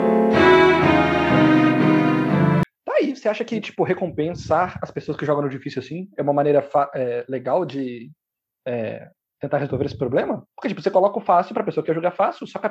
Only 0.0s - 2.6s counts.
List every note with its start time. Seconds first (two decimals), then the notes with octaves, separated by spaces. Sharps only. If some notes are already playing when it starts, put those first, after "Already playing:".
Already playing: F#3 A3 C4 F4 G#4
0.32 E2 C#3 E3 G#3 E4 F#4
0.81 E2 C#3 E3 G#3 D#4 F4
1.30 C3 D#3 G3 B3
1.79 C3 D#3 G3 B3 D#4 F4
2.28 G2 D3 F3 D4 E4